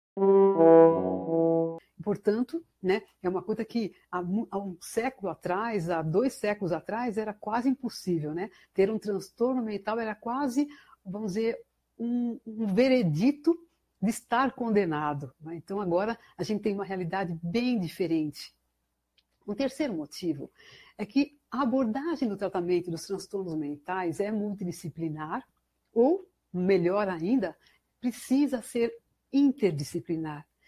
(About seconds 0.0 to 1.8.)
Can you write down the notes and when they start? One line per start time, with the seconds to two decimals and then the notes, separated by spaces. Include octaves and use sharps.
0.18 G3
0.55 E3
0.91 F#2
1.26 E3